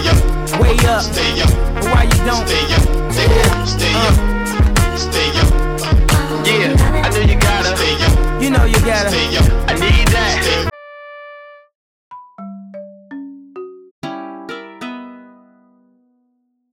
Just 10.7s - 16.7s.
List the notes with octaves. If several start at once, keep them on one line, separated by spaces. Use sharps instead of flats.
D5
B5
G3
D5
C#4
F#4
G3 C#4 E4 G4
A#4 D5 E5
B3 D#5 E5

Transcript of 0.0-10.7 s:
up, Way up. stay up, But why you don't? stay up, stay up, stay up, stay up, yeah, I know you gotta. stay up, You know you gotta. stay up, I need that.